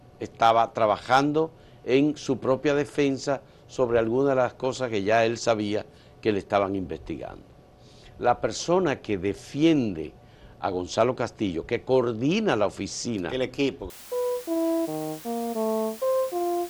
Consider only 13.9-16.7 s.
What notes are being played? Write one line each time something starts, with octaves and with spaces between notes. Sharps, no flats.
B4
E4
D#3
A#3
A3
C5
F4